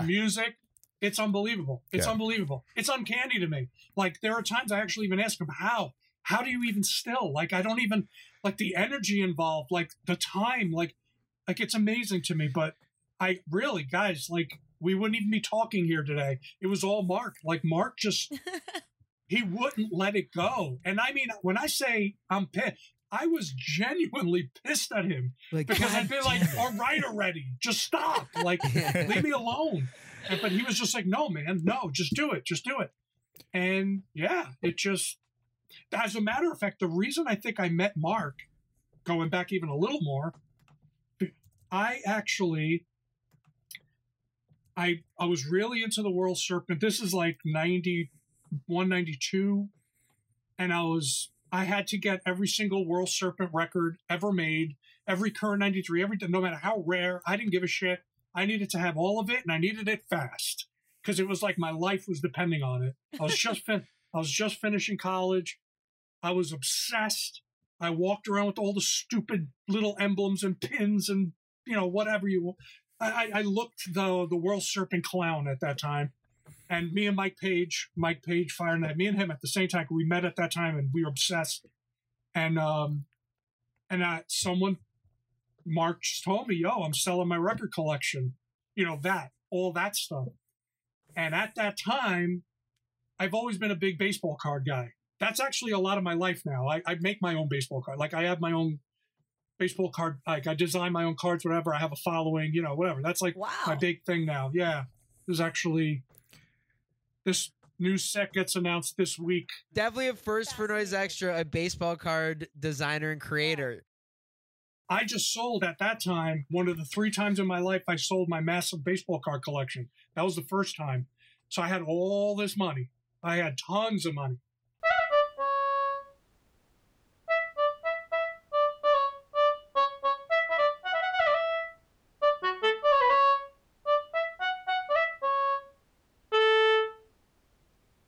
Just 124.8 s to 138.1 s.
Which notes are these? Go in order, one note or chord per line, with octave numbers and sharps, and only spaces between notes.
E5
F#5
E5
D5
C#5
E5
D5
E5
E5
D5
D5
C#5
D5
C#5
C#5
E5
E5
D5
F#5
E5
F#5
F#5
E5
D5
E5
D5
F#4
A4
D5
C#5
B4
C#5
D5
E5
F#5
F#5
D5
E5
C#5
A4